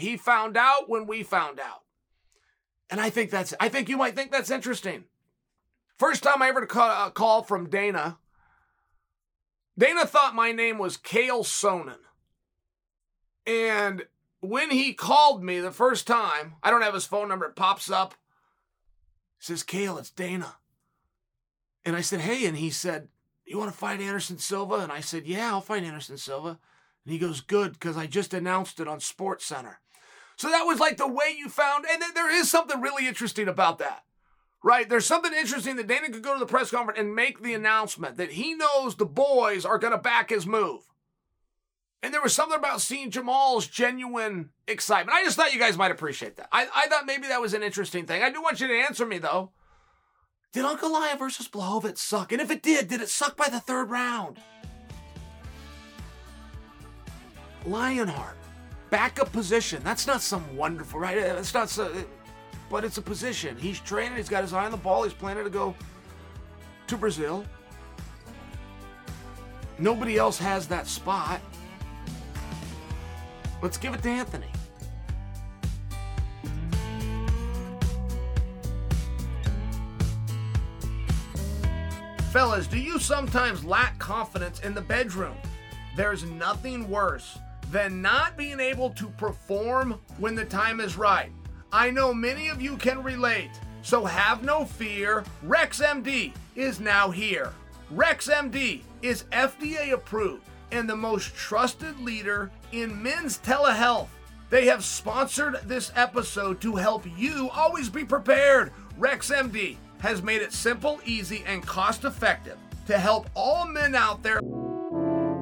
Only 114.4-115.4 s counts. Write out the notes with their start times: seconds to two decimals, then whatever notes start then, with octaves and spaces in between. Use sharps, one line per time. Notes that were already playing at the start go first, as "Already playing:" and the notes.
Already playing: C#2 B2
114.51 E4 F#4
114.91 F2 C#3 F3 D4 E4